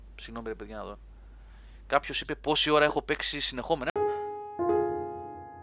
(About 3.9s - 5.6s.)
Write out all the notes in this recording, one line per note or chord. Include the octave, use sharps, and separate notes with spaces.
G#4
F4
G#4